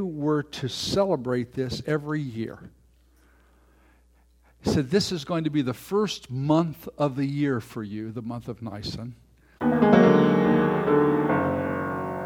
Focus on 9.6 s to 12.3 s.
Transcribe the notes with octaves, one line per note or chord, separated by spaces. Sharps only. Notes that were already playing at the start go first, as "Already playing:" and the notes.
D#2 B3
A#3
G#3
F#3 A#3
D3
D#2
D3
F#1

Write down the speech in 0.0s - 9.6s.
were to celebrate this every year. He said, This is going to be the first month of the year for you, the month of Nisan.